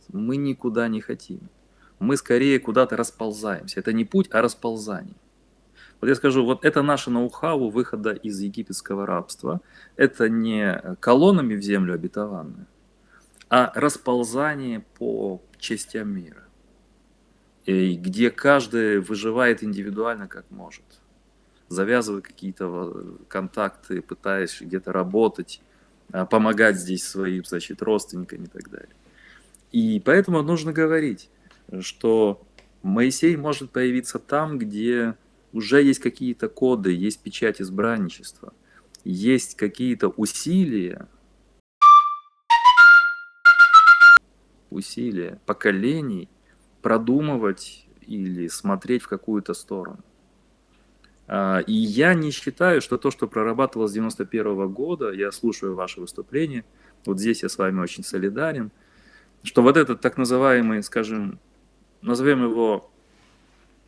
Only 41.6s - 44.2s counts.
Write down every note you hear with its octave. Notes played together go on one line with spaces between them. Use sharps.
D6
A#5
B5
F6
F6
F6
E6
F6
F6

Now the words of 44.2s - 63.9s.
усилия поколений продумывать или смотреть в какую-то сторону. А, и я не считаю, что то, что прорабатывалось с 91 года, я слушаю ваше выступление, вот здесь я с вами очень солидарен, что вот этот так называемый, скажем, назовем его